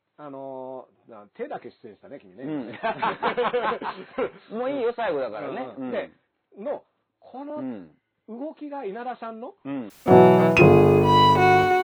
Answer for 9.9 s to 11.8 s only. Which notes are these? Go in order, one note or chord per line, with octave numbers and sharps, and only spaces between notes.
B2 E3 F#3
G1 F4 G#4 D#7
B5
F#4